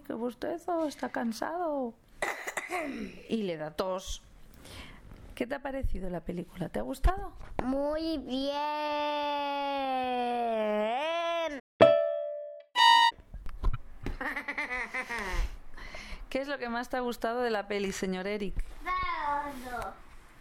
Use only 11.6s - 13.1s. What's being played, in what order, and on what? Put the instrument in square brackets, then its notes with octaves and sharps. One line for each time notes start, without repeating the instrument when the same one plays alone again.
[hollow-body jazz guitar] D5 E5
[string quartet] A#5 B5